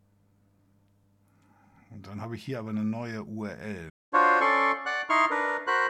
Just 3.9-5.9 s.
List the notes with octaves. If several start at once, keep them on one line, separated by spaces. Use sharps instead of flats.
D4 F4 F#4 C5 C#5
C#4 A4 D5 C6 C#6
D5 F#5 F#6
D#4 E4 C6 C#6 F6
D4 A#4 B4
F#4 A#4 C5 B5 F#6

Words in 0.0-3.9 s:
Und dann habe ich hier aber eine neue URL.